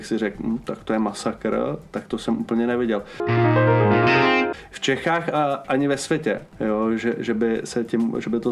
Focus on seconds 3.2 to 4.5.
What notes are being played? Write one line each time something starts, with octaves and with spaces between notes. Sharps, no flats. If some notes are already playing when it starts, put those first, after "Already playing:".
Already playing: F4 G#4
A#2
F4
D#4
C5
A#4
G#4
G#2
A#2 F4
F4
C3
G#4
C4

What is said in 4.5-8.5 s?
V Čechách a ani ve světě, jo, že, že, by se tím, že by to